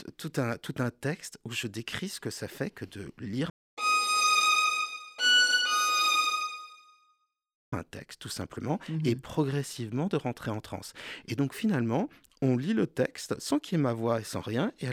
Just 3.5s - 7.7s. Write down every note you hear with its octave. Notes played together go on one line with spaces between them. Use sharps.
D#6
F#6
D#6